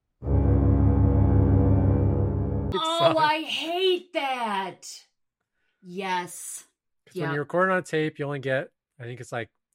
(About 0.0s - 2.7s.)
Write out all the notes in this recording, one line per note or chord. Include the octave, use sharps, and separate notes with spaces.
G#1 C#2 G2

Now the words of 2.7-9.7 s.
oh, songs. I hate that. Yes. 'Cause when yeah. you record on a tape, you only get I think it's like